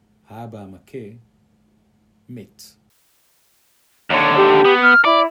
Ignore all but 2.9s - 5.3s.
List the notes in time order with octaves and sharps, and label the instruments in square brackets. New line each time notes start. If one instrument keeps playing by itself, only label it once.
[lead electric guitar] D#2 D3 [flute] C#5
[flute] G4
[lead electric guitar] B3
[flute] F6
[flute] E4 [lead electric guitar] D5